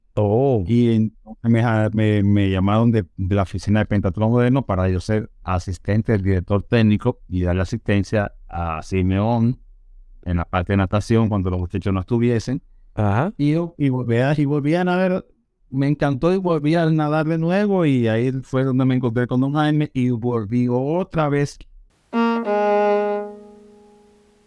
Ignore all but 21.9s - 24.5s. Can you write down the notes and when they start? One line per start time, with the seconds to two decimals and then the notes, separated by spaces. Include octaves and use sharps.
22.14 A#3
22.46 G#3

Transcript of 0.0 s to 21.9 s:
Oh, y me, me, me llamaron de, de la oficina de Pentatlón Moderno para yo ser asistente del director técnico y darle asistencia a Simeón en la parte de natación cuando los muchachos no estuviesen. ajá. Y yo y volví, a, y volví a nadar. Me encantó y volví a nadar de nuevo y ahí fue donde me encontré con don Jaime y volví otra vez